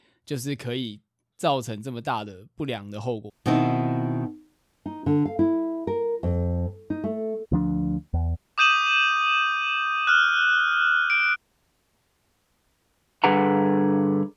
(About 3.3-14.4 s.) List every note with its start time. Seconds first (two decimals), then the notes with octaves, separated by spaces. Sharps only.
3.46 B2 D#3 C4 D#4 E4
4.86 D#4
5.06 D3
5.25 F5
5.39 E4
5.87 A#4
6.23 F2
6.90 D#4
7.04 A3
7.52 D2 F3 D4
8.14 E2
8.58 D6 D#6 G6 D#7 E7 F#7
10.07 F6 F#6
11.10 D7
13.24 G2 D3 G#4 B4 F#5 A#5